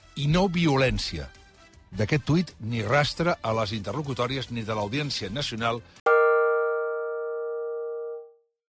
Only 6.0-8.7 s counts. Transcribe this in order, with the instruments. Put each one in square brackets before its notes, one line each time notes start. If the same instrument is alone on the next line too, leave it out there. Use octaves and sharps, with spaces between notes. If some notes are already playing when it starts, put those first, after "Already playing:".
[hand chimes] A#4 D#5 G5 D6 F6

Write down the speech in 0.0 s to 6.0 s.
i no violència. D'aquest tuit ni rastre a les interlocutòries ni de l'Audiència Nacional